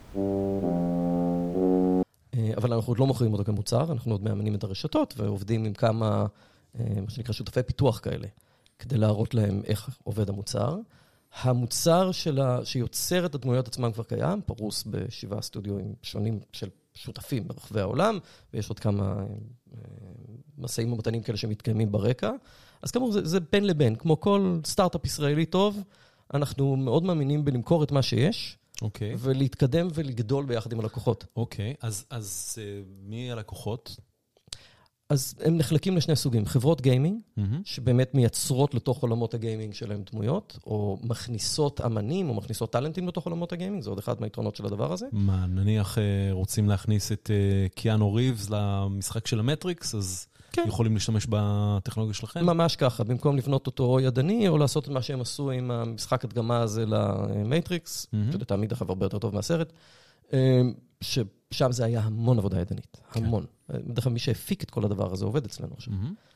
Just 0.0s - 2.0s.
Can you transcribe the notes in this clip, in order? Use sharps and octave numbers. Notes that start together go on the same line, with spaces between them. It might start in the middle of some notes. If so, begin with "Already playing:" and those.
G2
F2
F#2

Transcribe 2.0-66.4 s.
אה, אבל אנחנו עוד לא מוכרים אותו כמוצר, אנחנו עוד מאמנים את הרשתות ועובדים עם כמה, אה, מה שנקרא, שותפי פיתוח כאלה, כדי להראות להם איך עובד המוצר. המוצר שלה, שיוצר את הדמויות עצמם כבר קיים, פרוס בשבעה סטודיואים שונים של שותפים ברחבי העולם, ויש עוד כמה אה, משאים ומתנים כאלה שמתקיימים ברקע. אז כאמור, זה, זה בין לבין, כמו כל סטארט-אפ ישראלי טוב, אנחנו מאוד מאמינים בלמכור את מה שיש. אוקיי. ולהתקדם ולגדול ביחד עם הלקוחות. אוקיי, אז, אז אה, מי הלקוחות? אז הם נחלקים לשני סוגים, חברות gaming, Mm-hmm. שבאמת מייצרות לתוך עולמות ה gaming שלהם דמויות, או מכניסות אמנים, או מכניסות טאלנטים לתוך עולמות ה gaming, זה עוד אחד מהיתרונות של הדבר הזה. מה, נניח אה, רוצים להכניס את אה, קיאנו ריבס למשחק של המטריקס, אז כן. יכולים להשתמש בטכנולוגיה שלכם? ממש ככה, במקום לבנות אותו ידני, או לעשות את מה שהם עשו עם המשחק הדגמה הזה למטריקס, מהמם. שלטעמי דרך הרבה יותר טוב מהסרט, אה, ששם זה היה המון עבודה ידנית, המון. בדרך כלל מי שהפיק את כל הדבר הזה עובד אצלנו עכשיו.